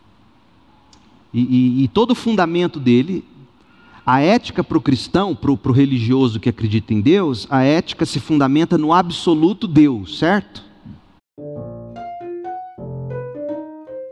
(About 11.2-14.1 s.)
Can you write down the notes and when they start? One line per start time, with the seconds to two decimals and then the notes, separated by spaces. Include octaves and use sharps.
11.38 D3
11.56 A#1
11.96 F5
12.21 F4
12.44 F#5
12.78 F1
13.10 B4
13.34 D4
13.49 D#4
13.87 C5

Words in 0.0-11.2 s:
E, e, e todo o fundamento dele, a ética para o cristão, para o religioso que acredita em Deus, a ética se fundamenta no absoluto Deus, certo?